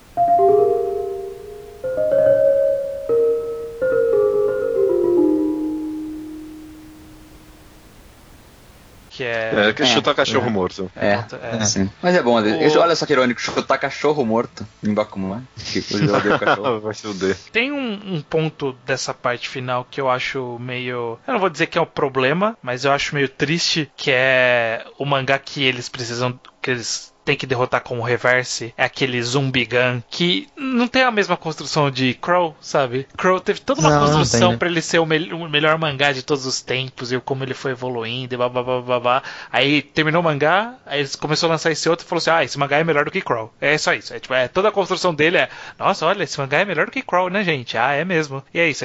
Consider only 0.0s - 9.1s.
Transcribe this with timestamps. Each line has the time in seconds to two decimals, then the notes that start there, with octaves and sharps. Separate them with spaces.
0.17 F5
0.28 F5
0.39 G4
0.48 G#4
0.59 A#4
1.84 C5
1.97 D#5
2.12 C#5
2.18 D#5
2.26 C#5
3.09 A#4
3.82 C5
3.92 A#4
4.13 G#4
4.34 G#4
4.48 C5
4.62 A#4
4.76 G4
4.89 F4
5.04 F4
5.17 D#4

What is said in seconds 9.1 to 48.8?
que é... É, que chutar cachorro morto. É, ponto- é. sim. Mas é bom, O- olha só que irônico, chutar cachorro morto em Bakuman. Tipo, eu odeio cachorro. Vai se fuder. Tem um, um ponto dessa parte final que eu acho meio. Eu não vou dizer que é um problema, mas eu acho meio triste, que é o mangá que eles precisam. que eles têm que derrotar com o reverse. É aquele Zumbigan que não tem a mesma construção de Crow, sabe? Crow teve toda uma Não, construção tem, né? pra ele ser o, mel- o melhor mangá de todos os tempos e como ele foi evoluindo e blá blá blá blá blá. Aí terminou o mangá, aí eles começaram a lançar esse outro e falou assim: ah, esse mangá é melhor do que Crow. É só isso. É, tipo, é, toda a construção dele é: nossa, olha, esse mangá é melhor do que Crow, né, gente? Ah, é mesmo. E é isso.